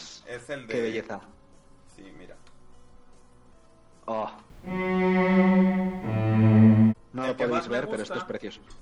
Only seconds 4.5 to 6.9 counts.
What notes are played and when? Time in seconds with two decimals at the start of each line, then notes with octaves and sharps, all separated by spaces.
4.68 F#3
6.05 A2